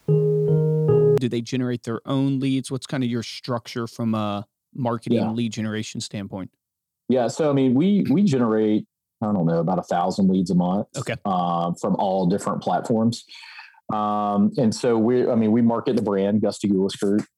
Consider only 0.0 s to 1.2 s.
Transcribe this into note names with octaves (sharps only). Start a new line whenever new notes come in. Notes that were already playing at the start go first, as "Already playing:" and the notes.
D#3 G#4
D#3 A#4
B2 G#4